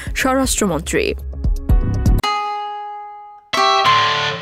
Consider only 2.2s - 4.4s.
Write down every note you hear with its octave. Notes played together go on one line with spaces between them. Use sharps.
G#4
G4 E5 C#6
A2 D3 C6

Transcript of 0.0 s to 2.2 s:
স্বরাষ্ট্রমন্ত্রী।